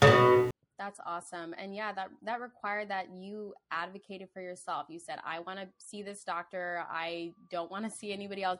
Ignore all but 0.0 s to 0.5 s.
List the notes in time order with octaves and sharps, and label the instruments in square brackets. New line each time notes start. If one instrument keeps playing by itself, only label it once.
[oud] C#3
B2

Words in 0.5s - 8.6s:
That's awesome. And yeah that that required that you advocated for yourself. You said i want to see this doctor. I don't want to see anybody else.